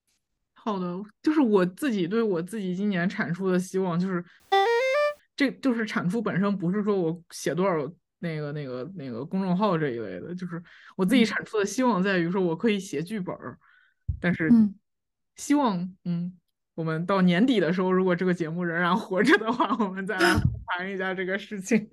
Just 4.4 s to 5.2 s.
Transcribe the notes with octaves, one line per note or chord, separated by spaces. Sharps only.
G4
A#4
C5
D5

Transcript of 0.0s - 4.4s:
好的，就是我自己对我自己今年产出的希望就是。